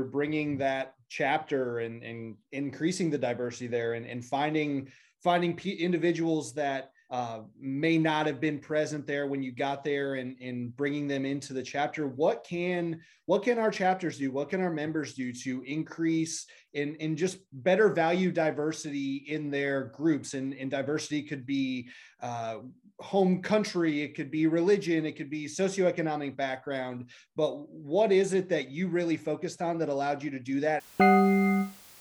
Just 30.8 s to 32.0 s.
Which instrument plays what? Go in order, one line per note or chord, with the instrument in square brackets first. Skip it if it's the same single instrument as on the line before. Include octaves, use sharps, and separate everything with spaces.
[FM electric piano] G3 F#5 D#6 C7